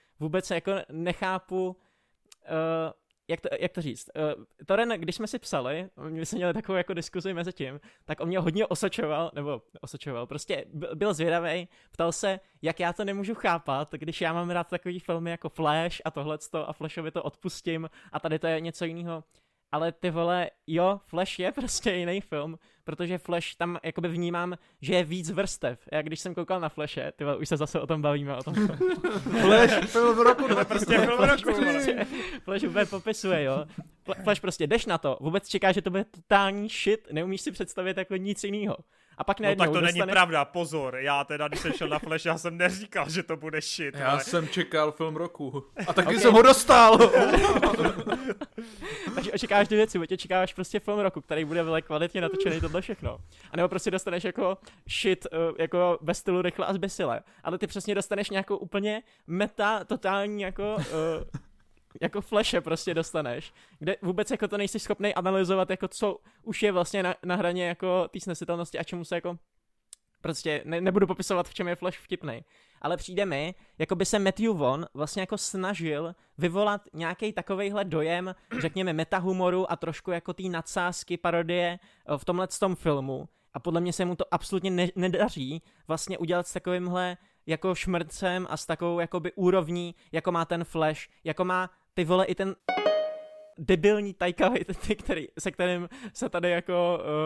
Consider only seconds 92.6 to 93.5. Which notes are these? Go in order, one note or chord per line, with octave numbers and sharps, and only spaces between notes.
F#5
G#4
D#5